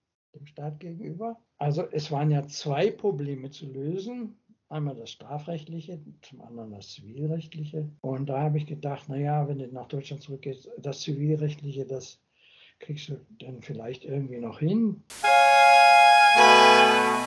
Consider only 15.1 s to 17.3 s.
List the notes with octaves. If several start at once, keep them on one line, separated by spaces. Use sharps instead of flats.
C#5 F5 G#5
B2 A3 B4